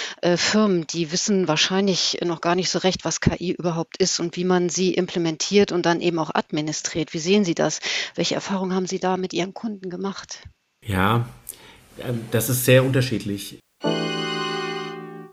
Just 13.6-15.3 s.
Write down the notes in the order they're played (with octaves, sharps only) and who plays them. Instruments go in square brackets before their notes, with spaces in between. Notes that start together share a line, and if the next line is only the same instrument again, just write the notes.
[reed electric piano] E3 A3 D4 [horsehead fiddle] F#4 G4 [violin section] C6 D#6 F#6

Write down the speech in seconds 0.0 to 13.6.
äh, Firmen, die wissen wahrscheinlich noch gar nicht so recht, was KI überhaupt ist und wie man sie implementiert und dann eben auch administriert. Wie sehen Sie das? Welche Erfahrungen haben Sie da mit Ihren Ihren Kunden gemacht? Ja, ähm, das ist sehr unterschiedlich.